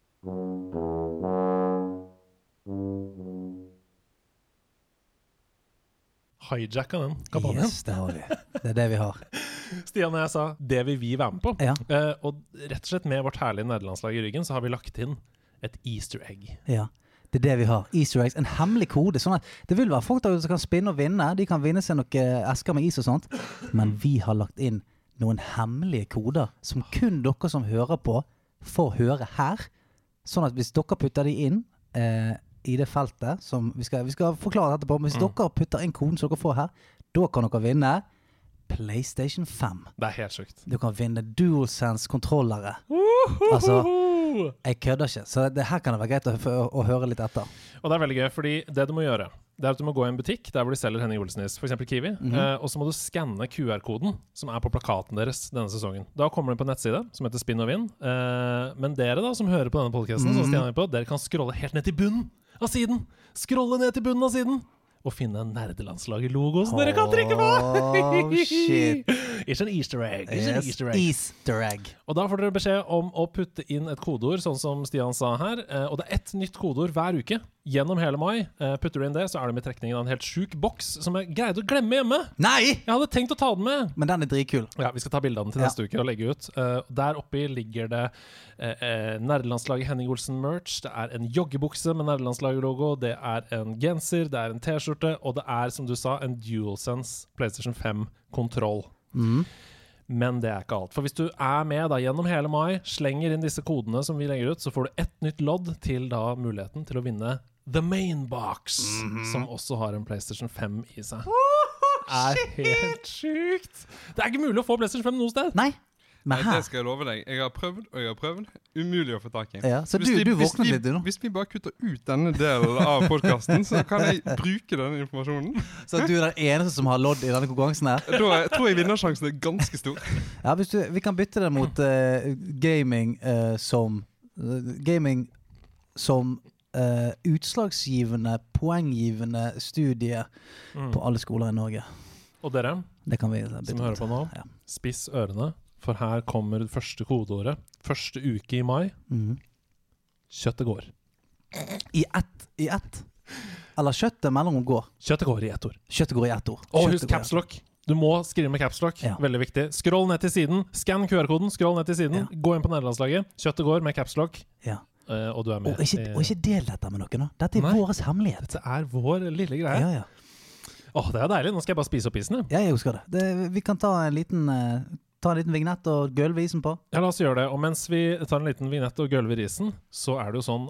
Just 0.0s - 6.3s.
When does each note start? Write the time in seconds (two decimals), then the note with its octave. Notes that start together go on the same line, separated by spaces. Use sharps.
0.25 F#2
0.73 E2
1.21 F#2
2.67 G2
3.15 F#2